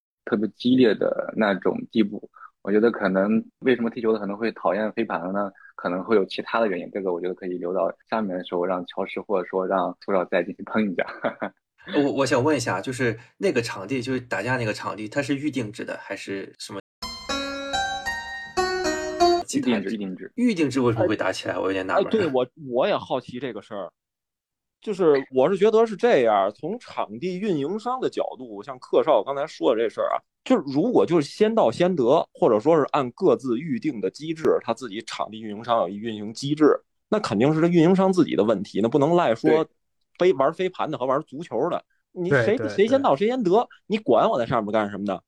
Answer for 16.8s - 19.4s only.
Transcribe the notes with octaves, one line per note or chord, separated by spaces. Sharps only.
C6
C#4
G5
A#5
F#4
D#4
F4